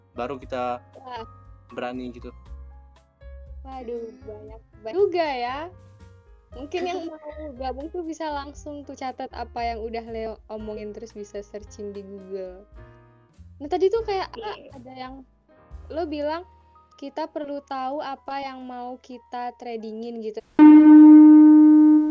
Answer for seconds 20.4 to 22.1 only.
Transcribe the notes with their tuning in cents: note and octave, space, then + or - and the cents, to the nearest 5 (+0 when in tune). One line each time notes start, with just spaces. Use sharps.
D#4 -35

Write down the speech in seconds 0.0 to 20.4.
baru kita berani gitu. Waduh banyak banget juga ya. Mungkin yang mau gabung tuh bisa langsung tuh catat apa yang udah Leo omongin terus bisa searching di Google. Nah tadi tuh kayak iya. ada yang lo bilang kita perlu tahu apa yang mau kita tradingin gitu.